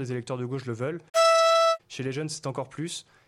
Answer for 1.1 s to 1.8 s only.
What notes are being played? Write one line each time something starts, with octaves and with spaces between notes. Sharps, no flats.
E5